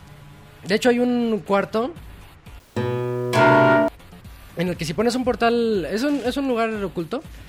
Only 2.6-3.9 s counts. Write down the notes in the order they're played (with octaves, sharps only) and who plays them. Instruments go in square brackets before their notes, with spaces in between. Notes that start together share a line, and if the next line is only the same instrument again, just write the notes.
[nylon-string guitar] B2
[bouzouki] A2 C3 F#3 [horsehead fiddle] D4 A#4 [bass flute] E5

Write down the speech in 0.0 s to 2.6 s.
De hecho hay un cuarto